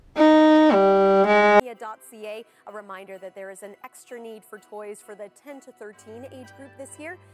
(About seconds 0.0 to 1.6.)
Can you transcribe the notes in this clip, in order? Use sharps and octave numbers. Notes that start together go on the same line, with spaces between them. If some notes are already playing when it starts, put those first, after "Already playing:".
D#4
G3
G#3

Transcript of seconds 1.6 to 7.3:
bellmedia.ca. A reminder that there is an extra need for toys for the 10 to 13 age group this year.